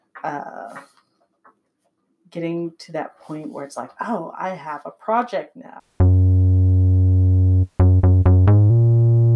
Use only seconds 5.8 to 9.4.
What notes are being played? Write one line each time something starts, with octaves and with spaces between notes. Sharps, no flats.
F#2
F#2
F#2
F#2
G#2
A#2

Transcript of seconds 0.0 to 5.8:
uh getting to that point where it's like oh i have a project now.